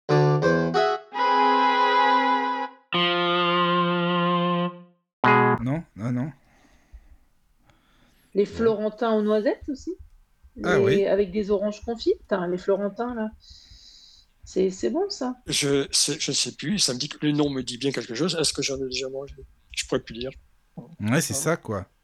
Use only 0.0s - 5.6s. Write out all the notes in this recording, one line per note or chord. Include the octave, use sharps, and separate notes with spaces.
D2 D3 D5 D6
E2 C5
F#4 G#4 E5
C4 G#4 B4
F3
B2 G#3 G#4